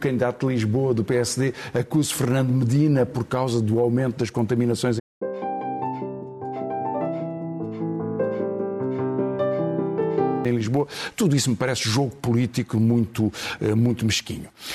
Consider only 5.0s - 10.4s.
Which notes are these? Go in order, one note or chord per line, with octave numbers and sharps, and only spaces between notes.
G3 C5
G3 G5
C3 G5
C3 A5
G3
G3
C3 G5
G3 E5
G5
C3 A5
D5
E3 E5
E3
E3
A2
E3
A2
G3 C5
G3
G3
C3
C3
G3
C3 D5
E3
G3
E3 A4
C3 G4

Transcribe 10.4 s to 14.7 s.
em Lisboa. Tudo isso me parece jogo político muito, eh, muito mesquinho.